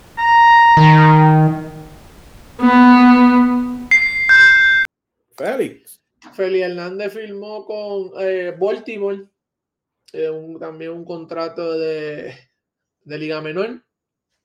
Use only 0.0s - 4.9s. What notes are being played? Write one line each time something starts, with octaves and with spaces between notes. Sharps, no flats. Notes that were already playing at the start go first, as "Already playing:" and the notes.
A#5
D#3
B3
C7
G6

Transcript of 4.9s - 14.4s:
Félix. Félix Hernández firmó con eh, Baltimore eh, también un contrato de, de Liga Menor.